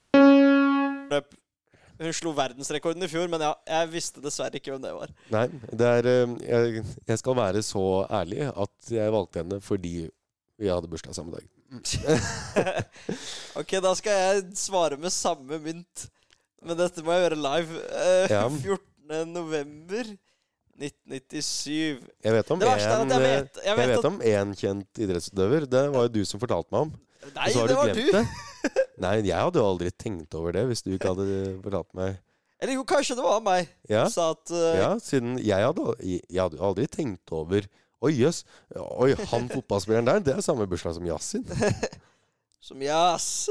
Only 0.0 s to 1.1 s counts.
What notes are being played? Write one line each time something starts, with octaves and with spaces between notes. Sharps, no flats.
C#4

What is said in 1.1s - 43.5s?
løp Hun slo verdensrekorden i fjor, men jeg, jeg visste dessverre ikke hvem det var. Nei, det er jeg, jeg skal være så ærlig at jeg valgte henne fordi vi hadde bursdag samme dag. ok, da skal jeg svare med samme mynt. Men dette må jeg gjøre live. Uh, Ja. 14. november 1997. Jeg vet om én er en, jeg vet- jeg vet vet kjent idrettsutøver. Det var jo du som fortalte meg om. Nei, det var du! det. Nei, jeg hadde jo aldri tenkt over det hvis du ikke hadde fortalt meg. Eller jo, kanskje det var meg Ja, som sa at uh, ja siden jeg hadde, jeg hadde aldri tenkt over Oi, jøss. Oi, han fotballspilleren der, det er samme bursdag som Yasin. Som Jas.